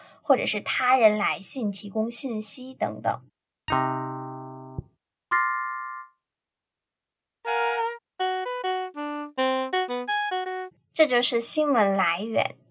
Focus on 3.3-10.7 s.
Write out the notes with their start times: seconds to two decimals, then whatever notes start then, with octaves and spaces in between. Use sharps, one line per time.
3.68 C3 D#4 A#5
5.31 C6 D6 F6 A6 A#6 C7
7.47 A#4 F5 F#5 G#5
8.20 F#4
8.46 B4
8.64 F#4
8.96 D4
9.38 C4
9.73 F#4
9.89 B3
10.08 G#5
10.31 F#4
10.46 F#4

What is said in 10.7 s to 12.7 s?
这就是新闻来源。